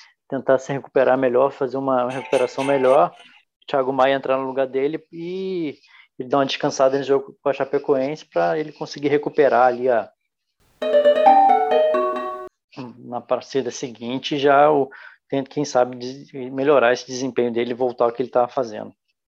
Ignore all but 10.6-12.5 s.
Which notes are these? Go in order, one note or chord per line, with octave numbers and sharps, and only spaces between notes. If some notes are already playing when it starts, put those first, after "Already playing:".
A4 D#5
D5
A4 D5
D#5
D4 G5
A4 F#5
A#4 D#5
F#4
F#4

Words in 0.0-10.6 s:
tentar se recuperar melhor, fazer uma recuperação melhor, Thiago Maia entrar no lugar dele e ele dar uma descansada no jogo com a Chapecoense para ele conseguir recuperar ali a,